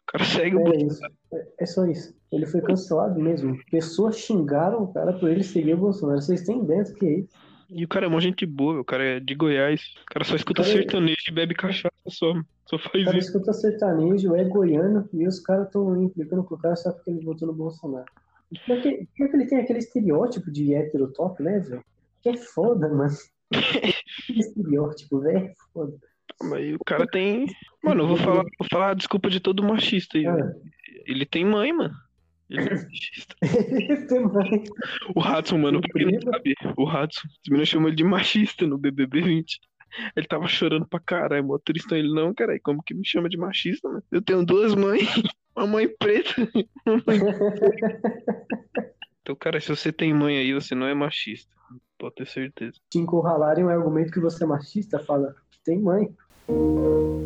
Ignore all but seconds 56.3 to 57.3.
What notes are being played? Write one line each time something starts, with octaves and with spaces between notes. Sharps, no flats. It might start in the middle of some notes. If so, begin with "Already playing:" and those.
D#2 D#3 A#3 A#4
C5
A#4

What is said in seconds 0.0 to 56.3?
O cara segue o É Bolsonaro. isso. É, é só isso. Ele foi cancelado mesmo. Pessoas xingaram o cara por ele seguir o Bolsonaro. Vocês têm dentro que é isso? E o cara é mó gente boa, o cara é de Goiás. O cara só escuta Cara, sertanejo e bebe cachaça só. Só O faz cara isso. escuta sertanejo, é goiano, e os caras estão implicando com o cara só porque ele votou no Bolsonaro. Pior que, pior que ele tem aquele estereótipo de hétero top, né, velho? Que é foda, mano. Estereótipo, velho, é foda. Mas o cara tem. Mano, eu vou falar, vou falar a desculpa de todo machista aí. Ah. velho. Ele tem mãe, mano. Ele é machista. Tem mais. O Hudson, mano, pra quem não sabe, o Hudson, os meninos chamam ele de machista no BBB 20. Ele tava chorando pra caralho, mó tristão. Ele, não, caralho, como que me chama de machista, mano? Eu tenho duas mães, uma mãe preta. uma mãe- Então, cara, se você tem mãe aí, você não é machista. Pode ter certeza. Te encurralarem um argumento que você é machista, fala, tem mãe.